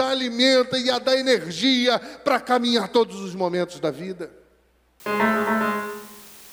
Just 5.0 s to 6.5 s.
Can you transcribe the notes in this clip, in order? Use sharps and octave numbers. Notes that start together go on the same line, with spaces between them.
G#3
A3
G#3
A3
G#3